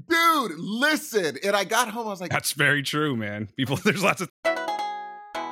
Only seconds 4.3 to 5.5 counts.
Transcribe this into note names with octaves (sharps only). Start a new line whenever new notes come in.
F#3 B3 E4 E5
B4
G#4
G#4
B2 G#3 B3 E4